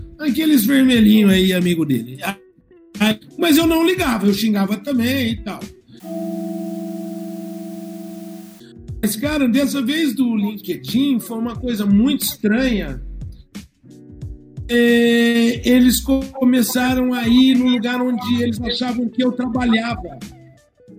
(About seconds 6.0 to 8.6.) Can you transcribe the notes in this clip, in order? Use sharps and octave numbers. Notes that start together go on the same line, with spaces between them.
F#3 G#3 D#4 E4 E5 F#5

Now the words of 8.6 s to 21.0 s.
Mas, cara, dessa vez do LinkedIn foi uma coisa muito estranha. É, eles começaram a ir no lugar onde eles achavam que eu trabalhava.